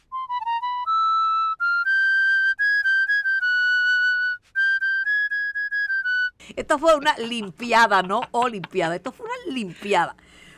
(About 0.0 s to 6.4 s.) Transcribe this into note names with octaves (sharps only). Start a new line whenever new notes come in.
C6
B5
A5
A#5
B5
E6
F6
G6
G#6
G6
G#6
G6
F#6
G6
G6
G#6
G#6
G#6
G#6
G6
F#6